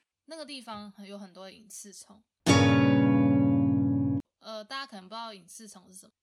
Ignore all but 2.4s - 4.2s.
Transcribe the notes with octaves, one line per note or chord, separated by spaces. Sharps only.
G2 A#2 C#3 C#4 B4 C#5